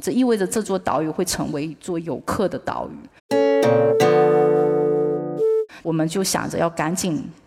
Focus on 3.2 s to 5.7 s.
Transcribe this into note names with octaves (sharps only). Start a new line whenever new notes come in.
C#4 A4
A#2 C#3 C4
D3 F3 B3
A4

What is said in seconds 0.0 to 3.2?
这意味着这座岛屿会成为一座游客的岛屿。